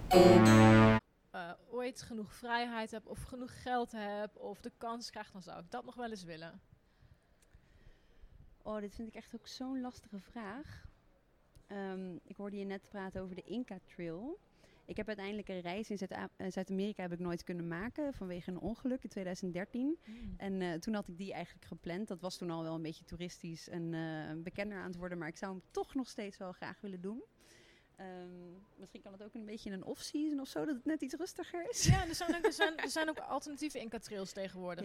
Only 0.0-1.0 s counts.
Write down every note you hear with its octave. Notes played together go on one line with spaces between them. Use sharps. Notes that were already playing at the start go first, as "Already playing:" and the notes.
F2 A2 F#3 F#5
D4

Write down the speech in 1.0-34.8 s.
eh, ooit genoeg vrijheid heb of genoeg geld heb of de kans krijg, dan zou ik dat nog wel eens willen. Oh, dit vind ik echt ook zo'n lastige vraag. Ehm, ik hoorde je net praten over de Inca Trail. Ik heb uiteindelijk een reis in eh, Zuid-Amerika heb ik nooit kunnen maken vanwege een ongeluk in 2013. En eh, toen had ik die eigenlijk gepland. Dat was toen al wel een beetje toeristisch en eh, bekender aan het worden. Maar ik zou hem toch nog steeds wel graag willen doen. Ehm, misschien kan het ook een beetje in een off-season of zo, dat het net iets rustiger is. Ja, er zijn ook, er zijn, er zijn ook alternatieve Inca Trails tegenwoordig.